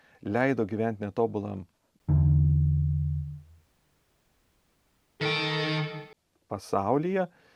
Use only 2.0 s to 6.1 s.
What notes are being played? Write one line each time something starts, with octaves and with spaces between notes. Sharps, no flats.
E2 D3
D#3 A4 G5